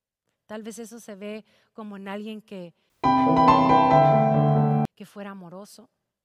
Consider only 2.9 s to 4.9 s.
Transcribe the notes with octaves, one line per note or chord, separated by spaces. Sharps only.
C3 G5 B5
E3 B3
G5 B5
C3 A5 C6
E3 B3 G5 B5
D3 E5 G5
A3
D3
A3